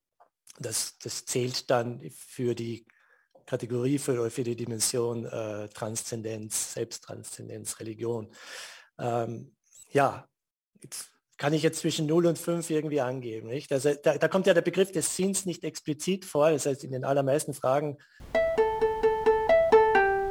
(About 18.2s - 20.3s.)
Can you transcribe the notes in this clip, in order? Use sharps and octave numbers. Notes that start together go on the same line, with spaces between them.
E5
A4
A4
A4
A4
E5
A4
G4